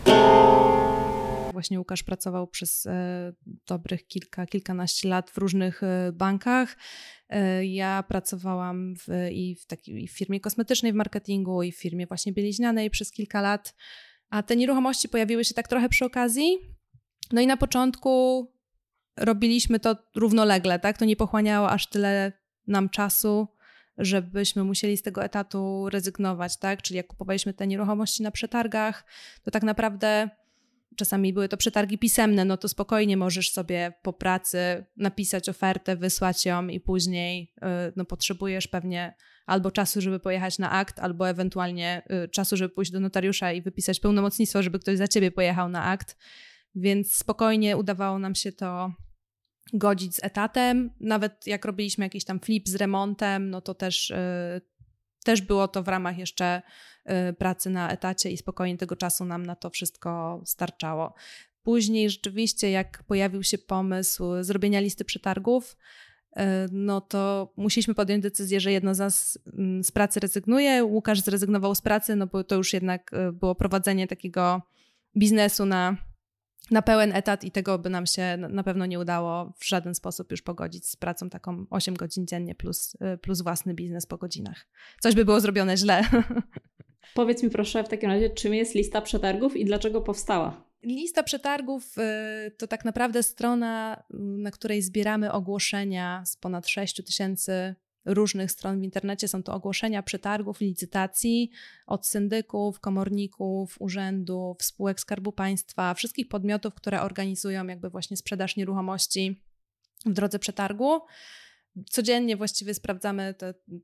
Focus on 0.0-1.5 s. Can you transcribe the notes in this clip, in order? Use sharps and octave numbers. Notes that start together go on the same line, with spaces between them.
C3 G#3 A3